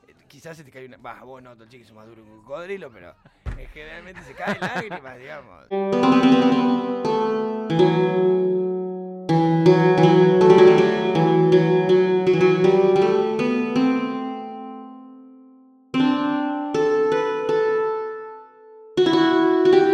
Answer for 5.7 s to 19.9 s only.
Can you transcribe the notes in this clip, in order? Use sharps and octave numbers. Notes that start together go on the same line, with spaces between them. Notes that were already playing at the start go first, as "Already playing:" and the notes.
Already playing: G3
B3
C4
B3
C4
B3
C4
B3
A3
E3
F#3
E3
F#3
E3
F#3
A3
G3
F#3
G3
F#3
E3
F#3
F#3
F#3
E3
F#3
G3
G3
A3
B3
C4
C4
D4
A4
B4
A4
F#4
E4
F#4
F#4
G4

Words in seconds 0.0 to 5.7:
quizás se te cae una... Bah, vos no, chico es más duro que un cocodrilo, pero eh, generalmente se caen lágrimas, digamos.